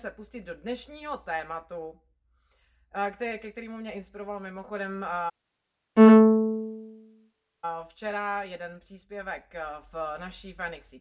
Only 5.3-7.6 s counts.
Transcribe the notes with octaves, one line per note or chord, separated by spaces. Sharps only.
A3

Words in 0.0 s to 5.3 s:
se pustit do dnešního tématu, ke kterému mě inspiroval mimochodem